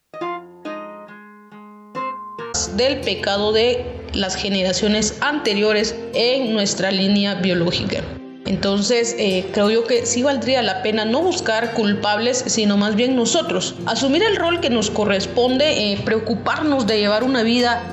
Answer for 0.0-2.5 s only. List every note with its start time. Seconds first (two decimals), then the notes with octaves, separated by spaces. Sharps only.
0.14 D#5
0.21 F2 F4 F5
0.65 G#3 D#4 D#5
1.08 G#3
1.51 G#3
1.95 A#2 C4 C5
2.38 A#2 A#3 A#4